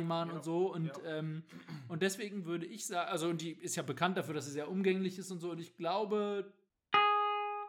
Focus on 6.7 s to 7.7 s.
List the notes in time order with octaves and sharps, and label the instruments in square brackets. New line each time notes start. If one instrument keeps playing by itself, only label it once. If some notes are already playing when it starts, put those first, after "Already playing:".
[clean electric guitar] G#4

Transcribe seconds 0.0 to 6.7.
machen Ja. und so. Und, Ja. ähm, und deswegen würde ich sagen, also und die ist ja bekannt dafür, dass sie sehr umgänglich ist und so. Und ich glaube,